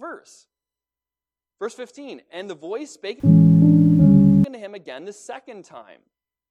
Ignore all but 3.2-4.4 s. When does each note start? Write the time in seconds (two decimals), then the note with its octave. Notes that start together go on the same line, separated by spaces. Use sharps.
3.23 A2 E3 G#3 C#4
3.62 D4
3.99 D#2 D3 G3 C#4